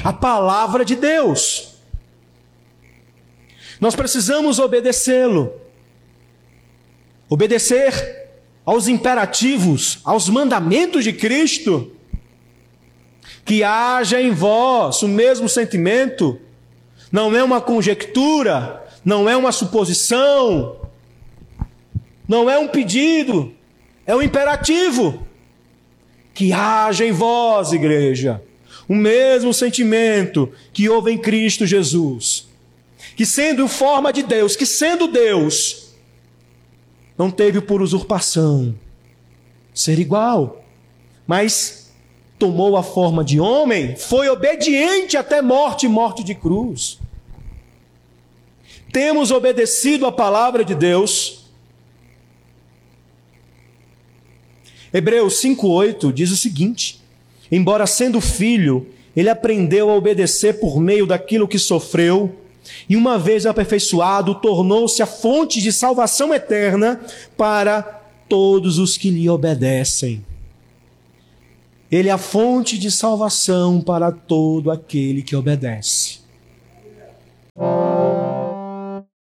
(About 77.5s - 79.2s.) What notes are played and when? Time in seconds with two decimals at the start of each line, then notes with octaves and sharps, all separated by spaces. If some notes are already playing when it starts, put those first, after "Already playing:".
77.58 C3 F3 G3
77.78 C3
77.98 C3
78.16 C3
78.35 F3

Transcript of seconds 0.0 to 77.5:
A palavra de Deus. Nós precisamos obedecê-lo. Obedecer aos imperativos, aos mandamentos de Cristo. Que haja em vós o mesmo sentimento, não é uma conjectura, não é uma suposição, não é um pedido, é um imperativo. Que haja em vós, igreja, o mesmo sentimento que houve em Cristo Jesus, que sendo forma de Deus, que sendo Deus, não teve por usurpação ser igual, mas tomou a forma de homem, foi obediente até morte morte de cruz. Temos obedecido a palavra de Deus. Hebreus 5:8 diz o seguinte: Embora sendo filho, ele aprendeu a obedecer por meio daquilo que sofreu e uma vez aperfeiçoado, tornou-se a fonte de salvação eterna para todos os que lhe obedecem. Ele é a fonte de salvação para todo aquele que obedece.